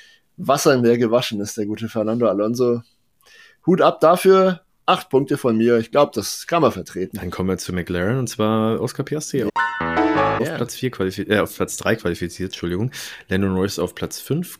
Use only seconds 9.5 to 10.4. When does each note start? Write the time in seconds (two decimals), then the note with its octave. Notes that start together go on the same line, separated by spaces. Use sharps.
9.56 A#5 C6 E6 F#6 A6
9.80 E2
9.96 D#4 E4 A4 F#5
10.15 G#1 A4 C#5 G#5 D6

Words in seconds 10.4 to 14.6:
auf Platz vier qualifiziert, äh, auf Platz drei qualifiziert, Entschuldigung. Landon Norris auf Platz fünf.